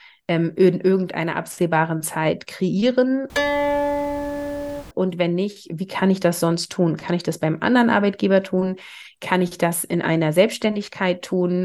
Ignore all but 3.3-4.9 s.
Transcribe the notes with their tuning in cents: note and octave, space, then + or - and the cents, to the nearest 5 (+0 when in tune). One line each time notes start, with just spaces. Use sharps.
D4 -35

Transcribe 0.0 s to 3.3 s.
ähm, in irgendeiner absehbaren Zeit kreieren?